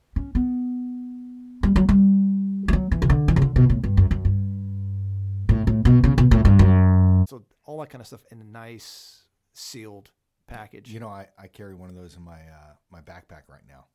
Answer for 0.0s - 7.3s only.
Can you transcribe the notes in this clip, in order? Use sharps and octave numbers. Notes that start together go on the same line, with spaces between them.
C#4
B3
G3
F#3
G3
G3
F#3
E3
C#3
D3
E3
C#3
D3
B2
A2
G2
F#2
F#2
G2
A2
A2
B2
C#3
B2
A2
G2
F#2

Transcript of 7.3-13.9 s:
So all that kind of stuff in a nice sealed package. You know, I, I carry one of those in my uh, my backpack right now,